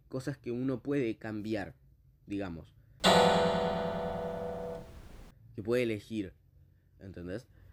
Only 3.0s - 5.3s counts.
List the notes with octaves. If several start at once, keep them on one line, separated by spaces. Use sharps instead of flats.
E2 G2 F3 F#3 G#3